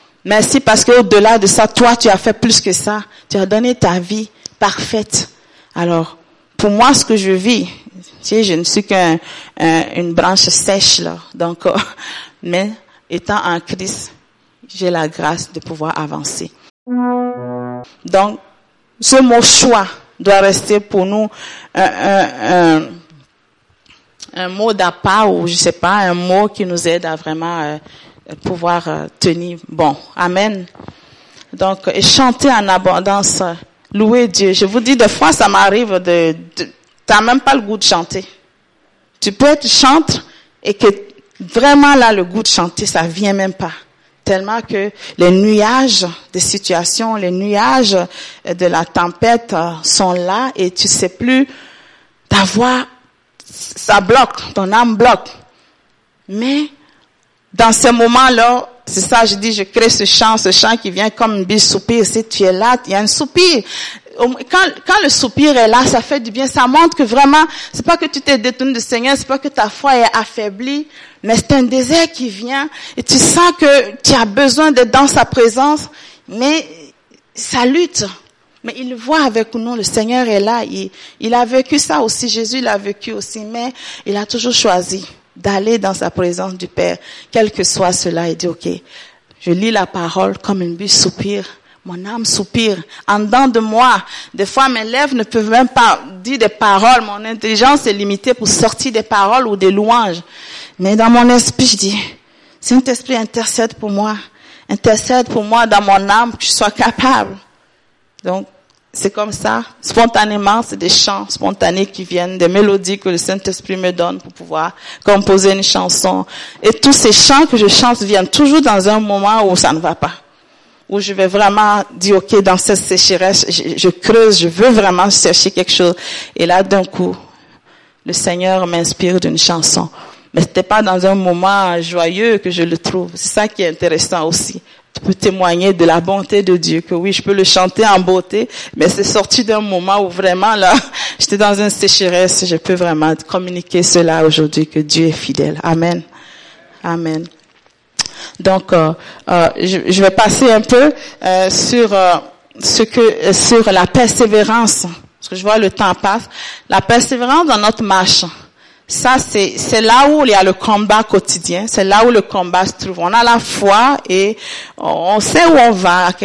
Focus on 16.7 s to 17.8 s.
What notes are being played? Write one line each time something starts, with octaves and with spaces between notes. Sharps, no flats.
B3
B2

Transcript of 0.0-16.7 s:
Merci parce qu'au-delà de ça, toi, tu as fait plus que ça. Tu as donné ta vie parfaite. Alors, pour moi, ce que je vis, tu sais, je ne suis qu'une un, branche sèche, là. Donc, mais étant en Christ, j'ai la grâce de pouvoir avancer.